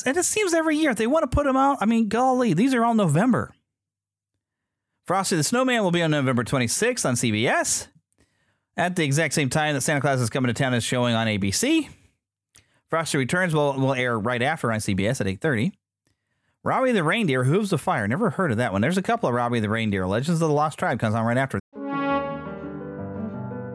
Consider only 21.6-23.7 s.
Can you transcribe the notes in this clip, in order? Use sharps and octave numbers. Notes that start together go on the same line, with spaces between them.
G#3 C#4
D#3
D#2
D#2
G3
D3
B3
G2
G3 A3
B2
B3